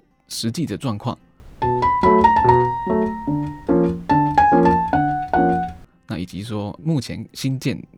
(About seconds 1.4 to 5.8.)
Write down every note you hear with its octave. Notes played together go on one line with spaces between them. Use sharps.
B2 A5
B5
F#3 A3 B5
A#5
A5
B2 A#5
F#3 A3
D3
F3 A#3 C#4
D3 A5
G#5
F3 A#3 C#4
A5
D3 F#5
F3 A#3 C#4 F#5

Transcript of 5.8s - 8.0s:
那以及说目前新建